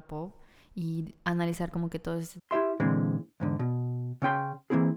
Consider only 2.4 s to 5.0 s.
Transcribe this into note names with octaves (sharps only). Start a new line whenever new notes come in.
E4 G4 E5 C6
A#2 D3 E3 G#3 C4
E2 G#2 D3
B2
C#3 C#4 G5 C6
E3 A3 A#3 C4 E4 G#4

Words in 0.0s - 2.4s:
pop y analizar como que todo ese